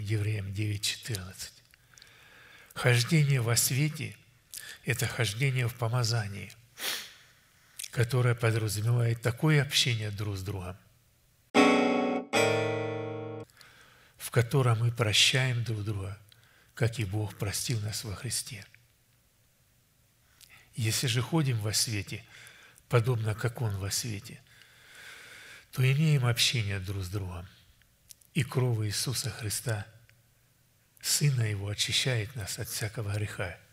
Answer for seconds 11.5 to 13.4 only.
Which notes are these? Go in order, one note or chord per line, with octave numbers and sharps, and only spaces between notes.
C#2 B2 D3 F#3 C#4
A2 D#3 D5 B5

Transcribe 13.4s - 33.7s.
в котором мы прощаем друг друга, как и Бог простил нас во Христе. Если же ходим во свете, подобно как Он во свете, то имеем общение друг с другом. И кровь Иисуса Христа, Сына Его, очищает нас от всякого греха.